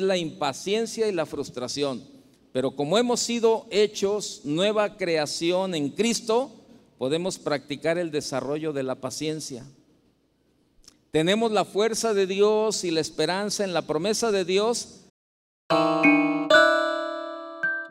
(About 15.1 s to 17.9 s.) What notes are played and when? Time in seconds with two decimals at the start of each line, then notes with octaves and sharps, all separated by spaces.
15.70 D#3 E3
16.03 D4 C#7 D#7
16.50 D4 E4 D#5 F#6
17.63 G6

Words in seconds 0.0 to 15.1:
la impaciencia y la frustración. Pero como hemos sido hechos nueva creación en Cristo, podemos practicar el desarrollo de la paciencia. Tenemos la fuerza de Dios y la esperanza en la promesa de Dios